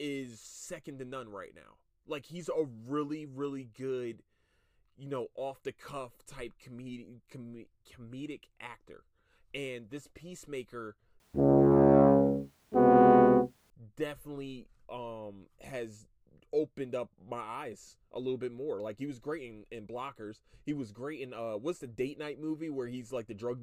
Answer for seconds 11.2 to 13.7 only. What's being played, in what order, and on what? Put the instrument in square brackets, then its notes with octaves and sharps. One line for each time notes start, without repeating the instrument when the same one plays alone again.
[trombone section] C#2
C#2 C3 G#3 B3 C4 F#4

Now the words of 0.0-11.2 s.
is second to none right now. Like he's a really really good you know, off the cuff type comedic com- comedic actor. And this Peacemaker